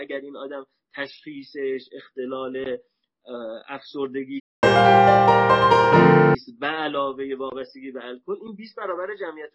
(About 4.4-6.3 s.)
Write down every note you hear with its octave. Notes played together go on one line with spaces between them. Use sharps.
A#2 G3 A#3 C5 C6
F5
G4 G5
D5
A#4 A#5
C5 C6
C6
A#4 A#5
D3 F3 A3 C4 A#4 A#5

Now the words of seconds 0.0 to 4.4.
اگر این آدم تشخیصش اختلال افسردگی